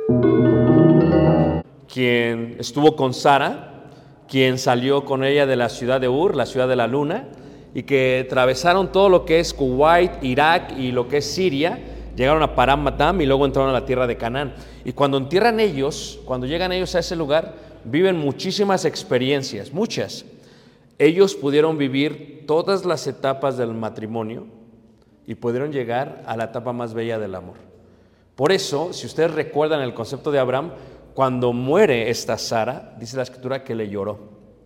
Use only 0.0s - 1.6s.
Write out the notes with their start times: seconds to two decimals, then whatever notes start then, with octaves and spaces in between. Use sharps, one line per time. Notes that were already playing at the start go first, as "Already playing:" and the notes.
Already playing: A4
0.09 B2
0.23 E4 G4
0.38 B2
0.45 E4
0.53 B2
0.67 D#3 E4
0.78 E4
0.82 F#3
0.89 E4
0.97 E2 B4
1.11 D#3 C5
1.26 E2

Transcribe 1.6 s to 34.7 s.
quien estuvo con Sara, quien salió con ella de la ciudad de Ur, la ciudad de la luna, y que atravesaron todo lo que es Kuwait, Irak y lo que es Siria, llegaron a Param Matam y luego entraron a la tierra de Canaán. Y cuando entierran ellos, cuando llegan ellos a ese lugar, viven muchísimas experiencias, muchas. Ellos pudieron vivir todas las etapas del matrimonio y pudieron llegar a la etapa más bella del amor. Por eso, si ustedes recuerdan el concepto de Abraham, cuando muere esta Sara, dice la escritura que le lloró,